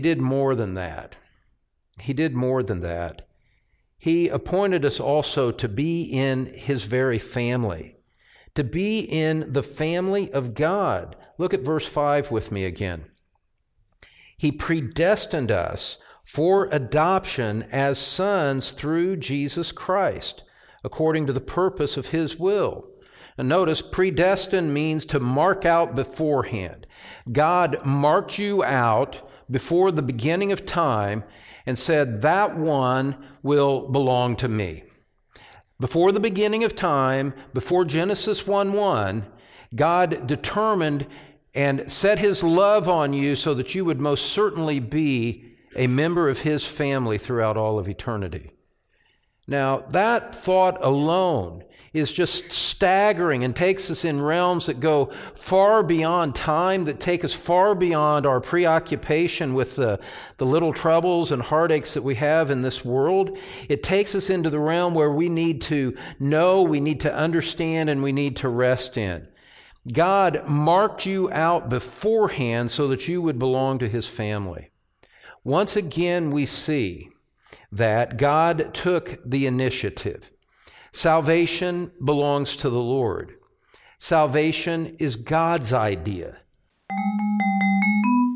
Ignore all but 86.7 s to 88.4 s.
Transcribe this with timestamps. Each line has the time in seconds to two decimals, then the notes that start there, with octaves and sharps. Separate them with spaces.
86.90 G3
86.98 G#3
87.19 G#3
87.40 G3
87.61 G3
87.82 G#3
88.04 B3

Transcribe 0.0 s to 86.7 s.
did more than that. He did more than that. He appointed us also to be in His very family, to be in the family of God. Look at verse 5 with me again. He predestined us for adoption as sons through Jesus Christ according to the purpose of His will. And notice, predestined means to mark out beforehand. God marked you out before the beginning of time and said, That one will belong to me. Before the beginning of time, before Genesis 1 1, God determined and set his love on you so that you would most certainly be a member of his family throughout all of eternity. Now, that thought alone is just staggering and takes us in realms that go far beyond time, that take us far beyond our preoccupation with the, the little troubles and heartaches that we have in this world. It takes us into the realm where we need to know, we need to understand, and we need to rest in. God marked you out beforehand so that you would belong to his family. Once again, we see that God took the initiative. Salvation belongs to the Lord. Salvation is God's idea.